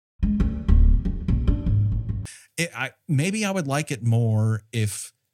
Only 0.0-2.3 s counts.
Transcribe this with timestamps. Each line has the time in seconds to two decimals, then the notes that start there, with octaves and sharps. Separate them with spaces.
0.23 G#3
0.40 D2
0.68 D1
1.05 F2
1.28 A#1
1.48 D4
1.66 G#2
1.92 A1
2.09 F#2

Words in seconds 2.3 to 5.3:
It, I maybe I would like it more if